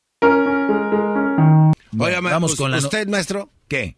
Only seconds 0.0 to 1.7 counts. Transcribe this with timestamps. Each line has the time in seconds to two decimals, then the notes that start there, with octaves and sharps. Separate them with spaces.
0.22 C#4 A#4
0.46 C#4
0.69 G#3
0.92 G#3
1.15 C#4
1.38 D#3